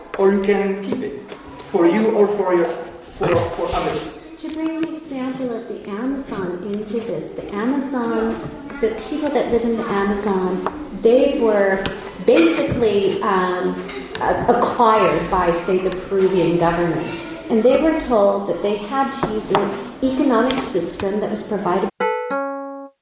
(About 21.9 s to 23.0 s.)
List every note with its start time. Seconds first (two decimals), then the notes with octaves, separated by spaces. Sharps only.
22.00 A4 B4
22.30 C#4